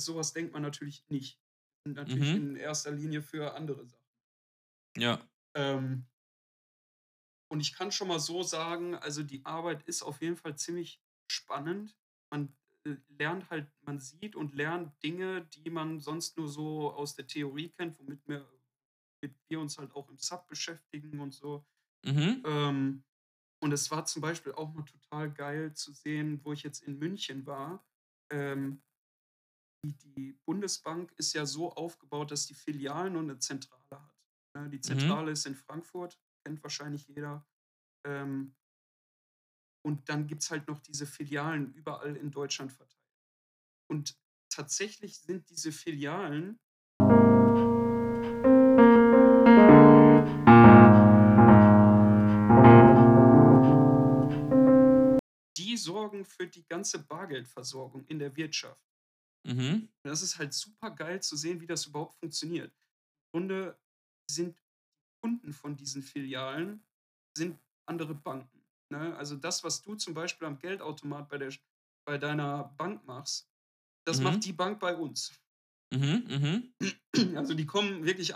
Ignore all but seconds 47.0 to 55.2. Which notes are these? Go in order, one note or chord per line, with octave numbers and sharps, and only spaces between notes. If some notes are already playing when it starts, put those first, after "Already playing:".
Already playing: G#2 C3
A#3
C4
A#3
A#3
C4
A#3
G#3
D3
A#2
G#2
A#2
G#2
A#2
C3
A#2
C3
A#2
C3
A#2
C3
D3
C3
D3
C4
C4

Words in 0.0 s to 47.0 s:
sowas denkt man natürlich nicht. Und natürlich Mhm. in erster Linie für andere Sachen. ja. Ähm, und ich kann schon mal so sagen, also die Arbeit ist auf jeden Fall ziemlich spannend. Man äh, lernt halt, man sieht und lernt Dinge, die man sonst nur so aus der Theorie kennt, womit wir, womit wir uns halt auch im Sub beschäftigen und so. Mhm. Ähm, und es war zum Beispiel auch mal total geil zu sehen, wo ich jetzt in München war. Ähm, die, die Bundesbank ist ja so aufgebaut, dass die Filialen und eine Zentrale hat. Ne, Die Zentrale ist in Frankfurt, kennt wahrscheinlich jeder. Ähm, und dann gibt es halt noch diese Filialen überall in Deutschland verteilt. Und tatsächlich sind diese Filialen,